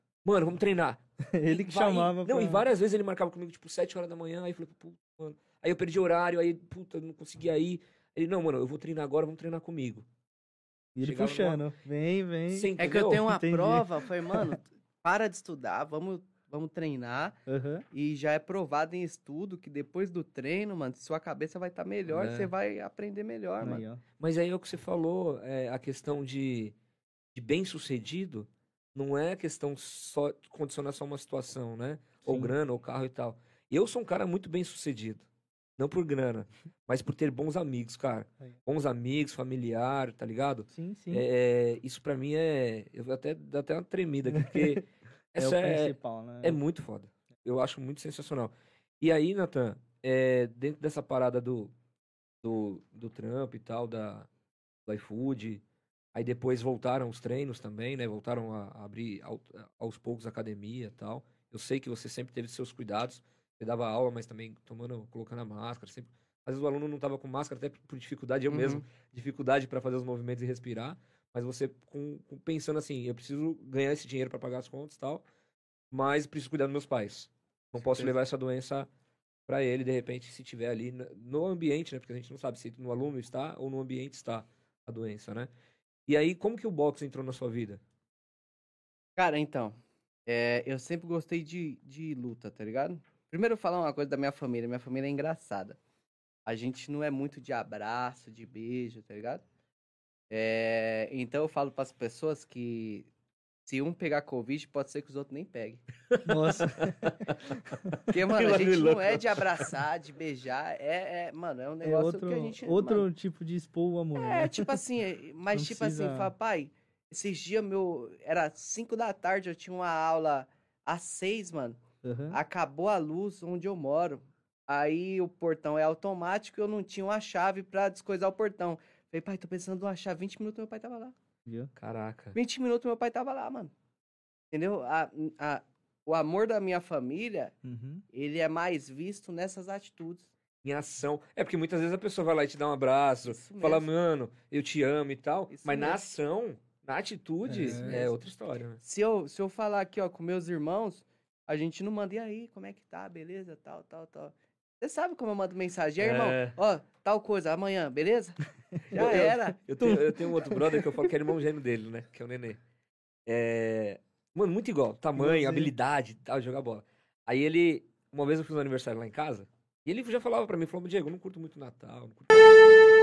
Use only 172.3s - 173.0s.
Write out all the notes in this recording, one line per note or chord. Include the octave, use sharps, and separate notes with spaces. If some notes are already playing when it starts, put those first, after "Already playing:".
Already playing: A4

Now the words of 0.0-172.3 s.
mano, vamos treinar. Ele que Vai- chamava. Não, pra- e várias vezes ele marcava comigo, tipo, 7 horas da manhã, aí eu falei, puta, mano. Aí eu perdi horário, aí, puta, não conseguia ir. Ele, não, mano, eu vou treinar agora, vamos treinar comigo. E ele chegava puxando. Vem, vem. Você É que eu tenho uma Entendi. prova, eu falei, mano, para de estudar, vamos, vamos treinar. Aham. E já é provado em estudo que depois do treino, mano, sua cabeça vai estar melhor, É. você vai aprender melhor, mano. Aí, ó. Mas aí é o que você falou, é, a questão de, de bem-sucedido não é questão só condicionar só uma situação, né? Ou Sim. grana, ou carro e tal. Eu sou um cara muito bem-sucedido. Não por grana, mas por ter bons amigos, cara. Bons amigos, familiar, tá ligado? Sim, sim. É, isso pra mim é. Eu até dar até uma tremida aqui, porque É o é, principal, né? é muito foda. Eu acho muito sensacional. E aí, Nathan, é, dentro dessa parada do, do, do Trump e tal, da, do iFood, aí depois voltaram os treinos também, né? Voltaram a, a abrir ao- aos poucos a academia e tal. Eu sei que você sempre teve seus cuidados. Você dava aula, mas também tomando, colocando a máscara. Sempre... Às vezes o aluno não tava com máscara, até por dificuldade, eu Uhum. mesmo, dificuldade para fazer os movimentos e respirar. Mas você com, com- pensando assim, eu preciso ganhar esse dinheiro para pagar as contas e tal, mas preciso cuidar dos meus pais. Não posso Certeza. levar essa doença pra ele, de repente, se tiver ali no- no ambiente, né? Porque a gente não sabe se no aluno está ou no ambiente está a doença, né? E aí, como que o boxe entrou na sua vida? Cara, então, é, eu sempre gostei de, de luta, tá ligado? Primeiro eu vou falar uma coisa da minha família. Minha família é engraçada. A gente não é muito de abraço, de beijo, tá ligado? É, então eu falo pras pessoas que se um pegar Covid, pode ser que os outros nem peguem. Nossa. Porque, mano, a gente não é de abraçar, de beijar. É, é mano, é um É negócio outro, que a gente. outro mano, tipo de expor o amor. É, né? tipo assim, é, mas Não tipo precisa- assim, fala, pai, esses dias meu. Era 5 da tarde, eu tinha uma aula às 6, mano. Aham. Acabou a luz onde eu moro. Aí o portão é automático e eu não tinha uma chave pra descoisar o portão. Falei, pai, tô precisando de uma chave. 20 minutos meu pai tava lá. Viu? Caraca. 20 minutos meu pai tava lá, mano. Entendeu? A, a, o amor da minha família, Uhum. ele é mais visto nessas atitudes. Em ação. É porque muitas vezes a pessoa vai lá e te dá um abraço, Isso fala, mesmo. mano, eu te amo e tal. Isso mas na mesmo. ação, na atitude, é, mesmo. outra história, né? Se eu, se eu falar aqui, ó, com meus irmãos, a gente não manda, e aí, como é que tá? Beleza? Tal, tal, tal. Você sabe como eu mando mensagem? E aí, irmão, É. ó, tal coisa, amanhã, beleza? Já Eu- eu- era. Eu tenho, eu tenho um outro brother que eu falo que é irmão gêmeo dele, né? Que é o Nenê. É... Mano, muito igual. Tamanho, Igualzinho. habilidade e tal, jogar bola. Aí ele... Uma vez eu fiz um aniversário lá em casa. E ele já falava pra mim, falou, Diego, eu não curto muito Natal, não curto